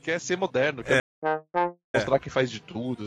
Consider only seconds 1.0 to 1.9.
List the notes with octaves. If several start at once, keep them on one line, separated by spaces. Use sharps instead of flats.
D#3
F3